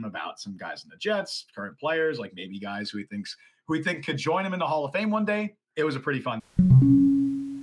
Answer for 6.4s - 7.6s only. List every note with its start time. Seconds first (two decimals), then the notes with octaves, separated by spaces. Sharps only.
6.59 F#3
6.70 C3
6.82 C#4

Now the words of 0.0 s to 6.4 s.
about some guys in the Jets, current players, like maybe guys who he thinks who he think could join him in the Hall of Fame one day. It was a pretty fun